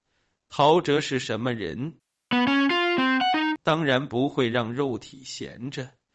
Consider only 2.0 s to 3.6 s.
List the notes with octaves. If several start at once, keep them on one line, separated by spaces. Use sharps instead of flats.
B3
C#4
F4
C4
F#5
D#4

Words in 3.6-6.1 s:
当然不会让肉体闲着。